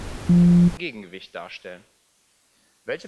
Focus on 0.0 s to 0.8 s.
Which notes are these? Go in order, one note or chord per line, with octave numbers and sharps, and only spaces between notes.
F3